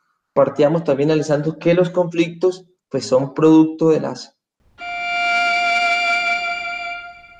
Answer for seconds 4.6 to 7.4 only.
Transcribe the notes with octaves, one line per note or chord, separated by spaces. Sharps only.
F5 D7